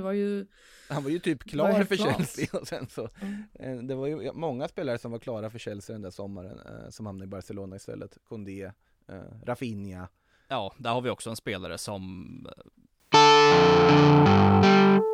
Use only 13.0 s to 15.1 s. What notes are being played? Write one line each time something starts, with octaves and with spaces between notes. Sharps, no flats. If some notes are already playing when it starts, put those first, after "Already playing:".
D3 A4
F2
D3
G2
G3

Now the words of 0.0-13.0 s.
var ju, Han var ju typ klar för klart. Chelsea och sen så eh, Det var ju många spelare som var klara för Chelsea den där sommaren eh, som hamnade i Barcelona istället. Koundé, eh, Rafinha. Ja, där har vi också en spelare som